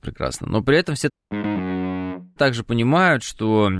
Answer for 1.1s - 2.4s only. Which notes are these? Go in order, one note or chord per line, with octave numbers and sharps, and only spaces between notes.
G#2
G#2
F#2